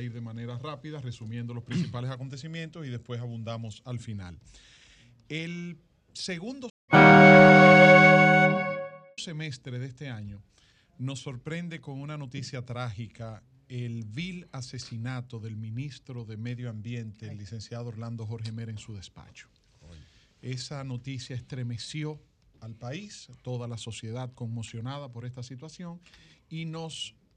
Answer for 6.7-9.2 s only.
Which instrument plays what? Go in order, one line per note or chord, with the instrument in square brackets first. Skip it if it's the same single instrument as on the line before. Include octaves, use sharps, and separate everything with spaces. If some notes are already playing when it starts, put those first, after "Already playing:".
[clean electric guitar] D#3 G3 A#3 [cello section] C#5 [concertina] F#5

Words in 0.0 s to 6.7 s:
ir de manera rápida resumiendo los principales acontecimientos y después abundamos al final. El segundo